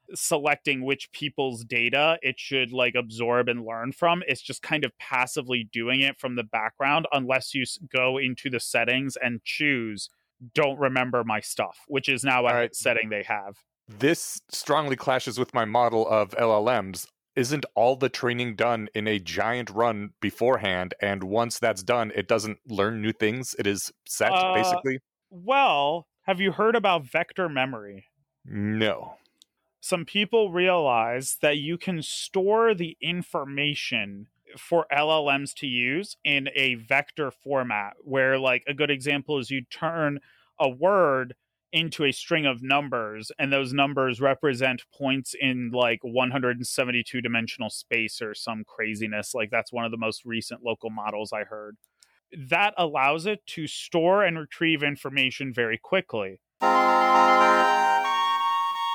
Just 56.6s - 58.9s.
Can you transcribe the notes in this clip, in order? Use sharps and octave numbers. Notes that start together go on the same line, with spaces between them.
G#3 C4 F4 A#5
C6
A#5
C6
A#5
C6
G5 A#5
A#5 C#6
A#5 C#6
A#5 C#6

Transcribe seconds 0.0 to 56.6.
selecting which people's data it should like absorb and learn from. It's just kind of passively doing it from the background, unless you go into the settings and choose don't remember my stuff, which is now a right. setting they have. This strongly clashes with my model of LLMs. Isn't all the training done in a giant run beforehand? And once that's done, it doesn't learn new things. It is set, Uh, basically? Well, have you heard about vector memory? No. Some people realize that you can store the information for LLMs to use in a vector format, where, like, a good example is you turn a word into a string of numbers, and those numbers represent points in like 172 dimensional space or some craziness. Like, that's one of the most recent local models I heard. That allows it to store and retrieve information very quickly.